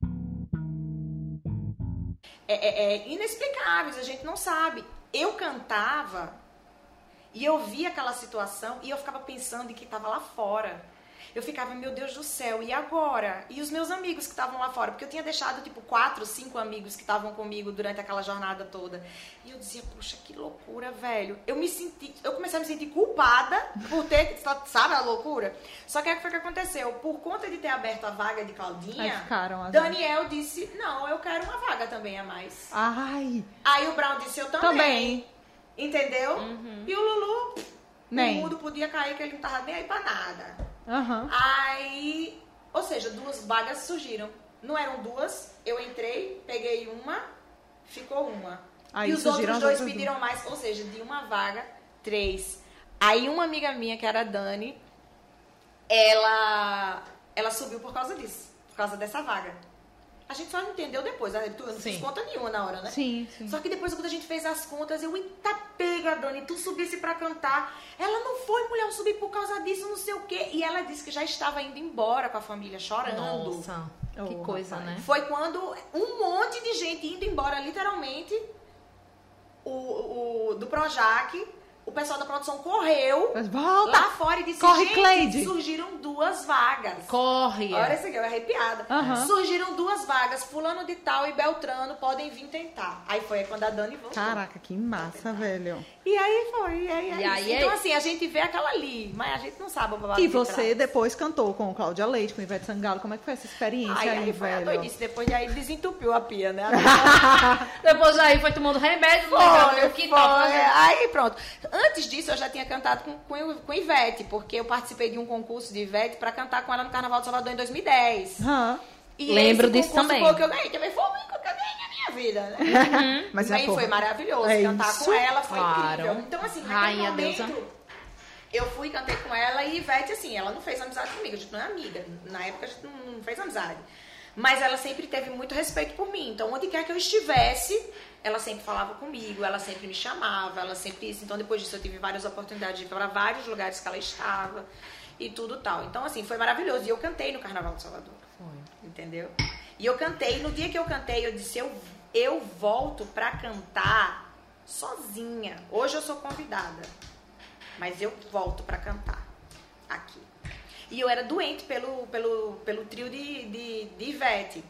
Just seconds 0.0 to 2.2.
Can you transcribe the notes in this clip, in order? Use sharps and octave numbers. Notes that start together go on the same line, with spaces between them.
D1 D2 F3 B3
D2 D#3 A3
A1 G#2 D3 E3
A1 F2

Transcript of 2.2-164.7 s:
é, é, é, inexplicáveis, a gente não sabe. Eu cantava e eu via aquela situação e eu ficava pensando em que tava lá fora. Eu ficava, meu Deus do céu, e agora? E os meus amigos que estavam lá fora? Porque eu tinha deixado, tipo, quatro, cinco amigos que estavam comigo durante aquela jornada toda. E eu dizia, puxa, que loucura, velho. Eu me senti, eu comecei a me sentir culpada por ter, sabe a loucura? Só que aí o que foi que aconteceu? Por conta de ter aberto a vaga de Claudinha, Daniel disse, não, eu quero uma vaga também a mais. Ai, Aí o Brown disse, eu também. Também. Entendeu? E o Lulu, Nem. o mundo podia cair que ele não tava nem aí pra nada. Aham. Aí, ou seja, duas vagas surgiram. Não eram duas, eu entrei, peguei uma, ficou uma. Aí e os outros dois pediram mais, ou seja, de uma vaga, três. Aí uma amiga minha, que era a Dani, ela, ela subiu por causa disso, por causa dessa vaga. A gente só entendeu depois, né? tu eu não fiz Sim. conta nenhuma na hora, né? Sim, sim. Só que depois, quando a gente fez as contas, eu, eita pega, Dani, tu subisse pra cantar. Ela não foi, mulher, eu subi por causa disso, não sei o quê. E ela disse que já estava indo embora com a família, chorando. Nossa, que Oh, coisa, rapaz. né? Foi quando um monte de gente indo embora, literalmente, o, o do Projac, o pessoal da produção correu Mas volta! lá fora e disse, Corre, gente, Cleide." surgiram duas vagas. Corre. Olha isso aqui, eu arrepiada. Surgiram duas vagas, fulano de tal e Beltrano podem vir tentar. Aí foi quando a Dani voltou. Caraca, que massa, velho. E aí foi, e aí, é E aí é Então isso. assim, a gente vê aquela ali, mas a gente não sabe o babado E de você trás. depois cantou com Cláudia Leite, com Ivete Sangalo. Como é que foi essa experiência Aí, aí, aí foi velho? doidice, depois de aí desentupiu a pia, né? Depois aí foi tomando remédio, Foi, lembrando o que foi. tava fazendo. Aí pronto. Antes disso, eu já tinha cantado com, com, com Ivete, porque eu participei de um concurso de Ivete pra cantar com ela no Carnaval de Salvador em 2010. Aham. E Lembro esse disso também. Foi o que eu ganhei. Também foi o único que eu ganhei na minha vida, né? Uhum. Mas é, aí foi maravilhoso. é cantar isso? com ela foi Claro. incrível. Então, assim, naquele Rainha momento, deusa. eu fui, cantei com ela e Ivete, assim, ela não fez amizade comigo, a gente não é amiga. Na época a gente não, não fez amizade. Mas ela sempre teve muito respeito por mim. Então, onde quer que eu estivesse, ela sempre falava comigo, ela sempre me chamava, ela sempre isso. Então, depois disso, eu tive várias oportunidades de ir para vários lugares que ela estava e tudo tal. Então, assim, foi maravilhoso. E eu cantei no Carnaval de Salvador. Entendeu? E eu cantei, no dia que eu cantei, eu disse, eu, eu volto pra cantar sozinha. Hoje eu sou convidada, mas eu volto pra cantar aqui. E eu era doente pelo, pelo, pelo trio de, de, de Ivete.